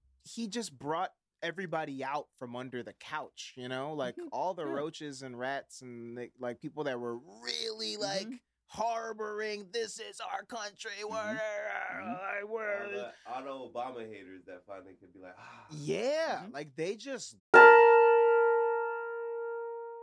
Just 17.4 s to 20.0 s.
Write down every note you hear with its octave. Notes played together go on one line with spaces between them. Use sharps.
A#4 A5 B5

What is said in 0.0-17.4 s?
he just brought everybody out from under the couch. You know, like Mhm. all the Yeah. roaches and rats and they, like people that were really like. Mhm. Harboring, this is our country. We're, Mhm. all we're the auto Obama haters that finally could be like, ah. Yeah, like they just.